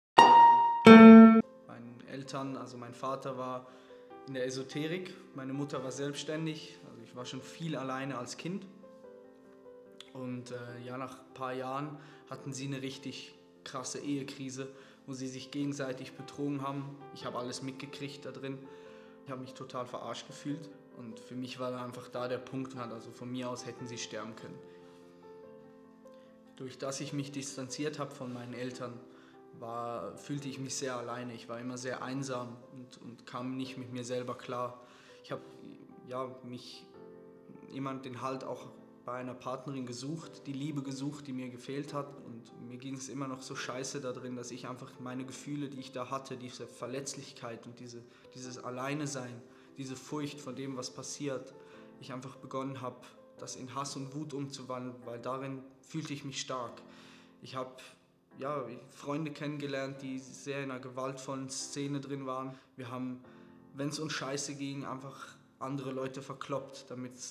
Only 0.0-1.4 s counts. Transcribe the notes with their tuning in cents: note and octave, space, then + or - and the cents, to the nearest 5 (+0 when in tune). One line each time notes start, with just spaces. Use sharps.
A#5 +10
A3 +35